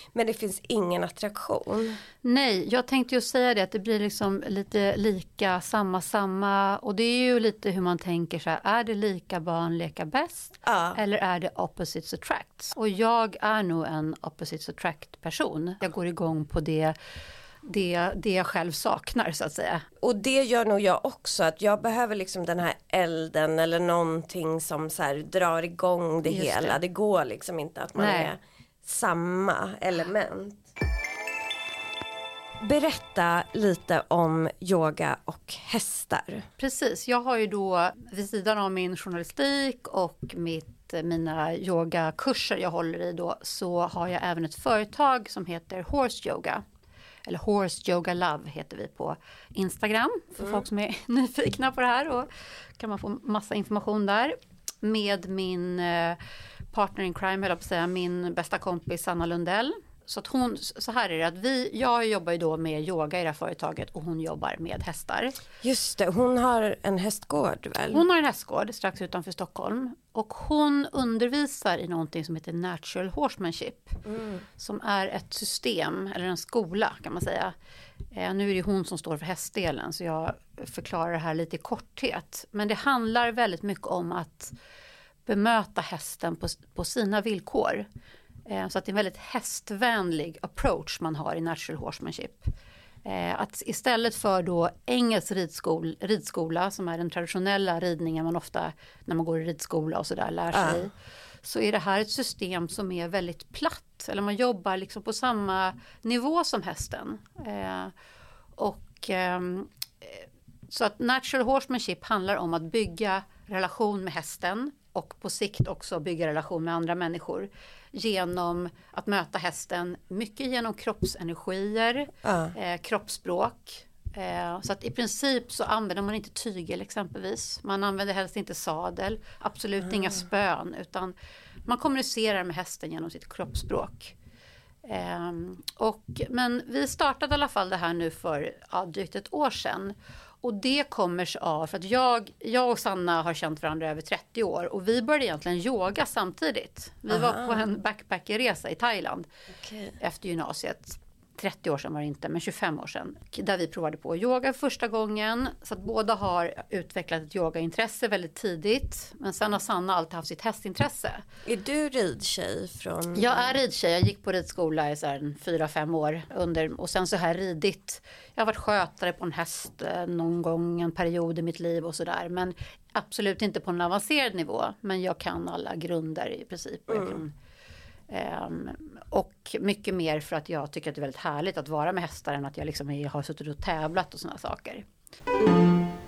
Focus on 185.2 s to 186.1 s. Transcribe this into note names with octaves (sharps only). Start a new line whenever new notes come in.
B4
G4
A3
F3